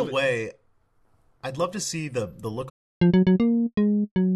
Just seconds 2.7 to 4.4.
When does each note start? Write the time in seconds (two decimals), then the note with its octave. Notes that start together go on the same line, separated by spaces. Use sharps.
3.01 F3
3.14 F#3
3.27 F#3
3.40 A#3
3.77 G#3
4.16 F#3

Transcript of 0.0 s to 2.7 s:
way, I'd love to see the the look